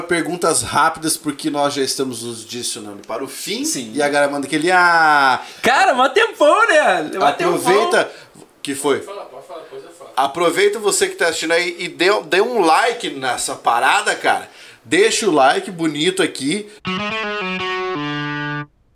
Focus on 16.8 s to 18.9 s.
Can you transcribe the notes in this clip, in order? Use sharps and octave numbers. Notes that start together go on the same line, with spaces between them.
F#3
G#3
A3
G#3
F#3
F#3
D3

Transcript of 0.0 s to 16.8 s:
perguntas rápidas, porque nós já estamos nos direcionando para o fim. Sim. E a galera manda aquele. Ah! Cara, mó tempão, né? Mó Aproveita. Que foi? Pode falar, pode falar, depois eu falo. Aproveita você que tá assistindo aí e dê, dê um like nessa parada, cara. Deixa o like bonito aqui,